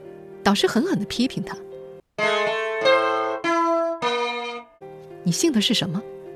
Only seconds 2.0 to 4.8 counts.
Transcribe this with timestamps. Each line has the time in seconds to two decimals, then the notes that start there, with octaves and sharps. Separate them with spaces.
2.18 G#3 A3
2.47 A3
2.81 A2 C5
3.44 E4
4.02 A#3